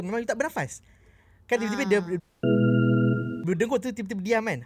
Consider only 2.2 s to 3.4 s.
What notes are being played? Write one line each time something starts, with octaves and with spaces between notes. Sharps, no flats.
B2 G#3 B3 E4 F6